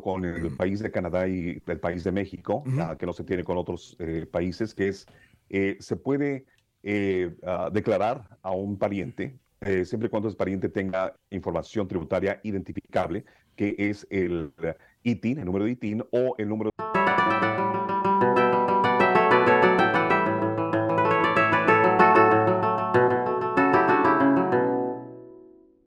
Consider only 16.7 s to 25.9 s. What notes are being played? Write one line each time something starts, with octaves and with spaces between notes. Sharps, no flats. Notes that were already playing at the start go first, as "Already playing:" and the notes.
A3
G3 C#5 E5
G3 D5 F#5
D5 F#5
A2 E5 G5
A2 D5 F#5
G3
G3
G3
G3
B2
B2 E5 G5
G3
G3
B2 D5 F#5
F#3 E5 G5
A3 C#5 E5
B2 B4 D5
B2 A4 C#5
F#3 D5 F#5
A2 E5 G5
E3 D5 F#5
G3 E5 G5
A2
A2
E3
A2
E3
B4
A3
C#5
A2 D5
A2 C#5 E5
E3 B4 D5
A2 A4 C#5
F#3
A3 F#4 A4
A2 F#4 A4
A2
F#3
A3
A3
B2
B2
A3
A3
C#3 F#4 A4
F#3 E4 G4
A3 D4 F#4
C#3 E4 G4
C#3
F#3
B2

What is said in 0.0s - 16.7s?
con el país de Canadá y el país de México, ah, que no se tiene con otros eh, países, que es, eh, se puede eh, ah, declarar a un pariente, eh, siempre y cuando ese pariente tenga información tributaria identificable, que es el ITIN, el número de ITIN o el número